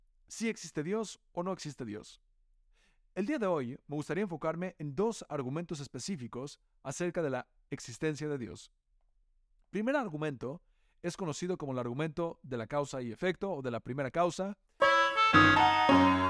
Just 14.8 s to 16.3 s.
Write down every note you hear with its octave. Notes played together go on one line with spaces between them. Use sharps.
E4 C#5
A4
G1 D#3 C#4 D#6
D#4 F#5 A5
F#2 C#4